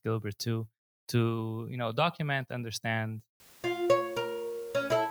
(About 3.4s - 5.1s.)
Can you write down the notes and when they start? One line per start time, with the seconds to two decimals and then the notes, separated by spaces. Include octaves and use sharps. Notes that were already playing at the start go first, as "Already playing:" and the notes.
3.64 F4
3.90 C#5
4.16 A#4
4.75 C#4
4.90 E4 A4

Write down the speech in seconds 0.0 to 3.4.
Gilbert too, to you know document, understand,